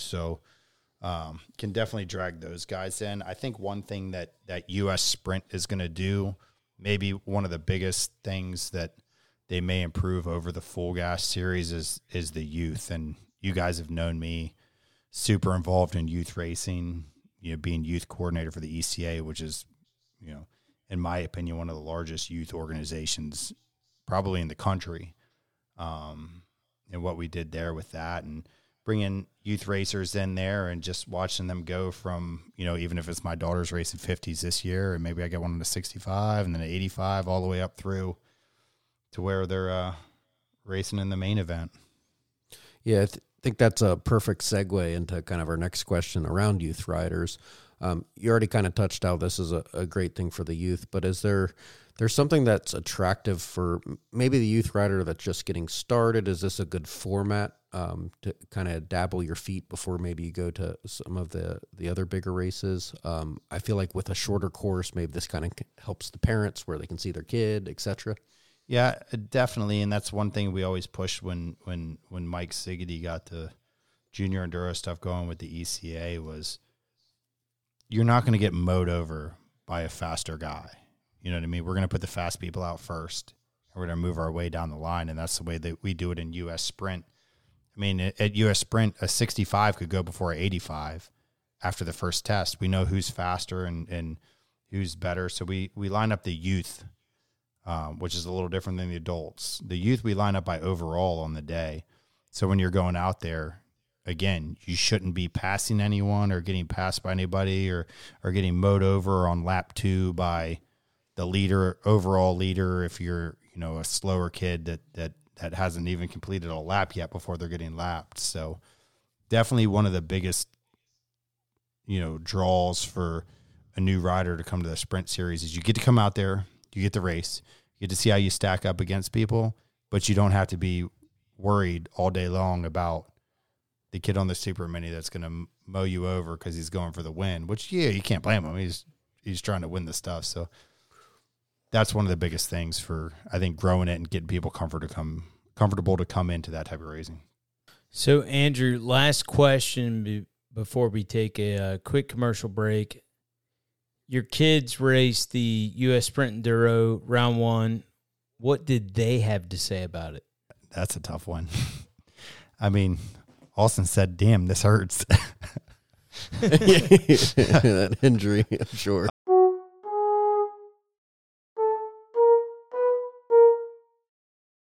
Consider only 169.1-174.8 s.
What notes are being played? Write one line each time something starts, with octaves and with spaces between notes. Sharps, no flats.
F#4
G#4
A4
A#4
B4
A#4